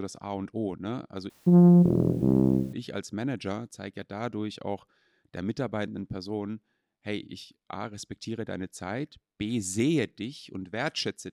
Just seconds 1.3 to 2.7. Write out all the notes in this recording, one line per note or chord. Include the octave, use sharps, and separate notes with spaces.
F3
E1
C2